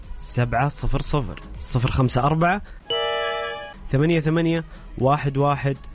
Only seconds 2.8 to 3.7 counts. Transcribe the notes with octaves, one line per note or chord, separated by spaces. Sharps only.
A#4 D5 E5 G#5 F#7